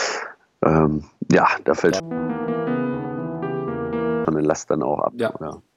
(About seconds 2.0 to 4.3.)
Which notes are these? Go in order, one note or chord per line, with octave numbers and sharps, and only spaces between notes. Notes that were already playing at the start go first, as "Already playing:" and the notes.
Already playing: E3
B3
D#2
A#3
E3
A#3
C#3 B3
D#2
B3
E3
C#3 G4
E2 A#3
E3 A#3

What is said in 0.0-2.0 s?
ähm, ja, da fällt ja.